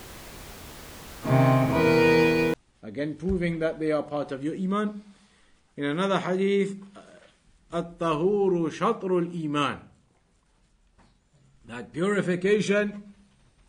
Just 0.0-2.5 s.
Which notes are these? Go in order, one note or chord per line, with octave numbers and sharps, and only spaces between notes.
C3 D#3 C#4
E2 A#4 B4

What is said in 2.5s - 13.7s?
Again, proving that they are part of your iman. In another hadith, الطهور شطر الإيمان That purification